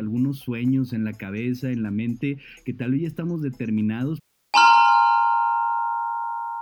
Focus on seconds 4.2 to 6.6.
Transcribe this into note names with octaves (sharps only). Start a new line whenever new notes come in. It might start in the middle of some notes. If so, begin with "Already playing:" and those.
G#5 A#5 C6 F6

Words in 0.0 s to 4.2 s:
algunos sueños en la cabeza, en la mente, que tal vez ya estamos determinados,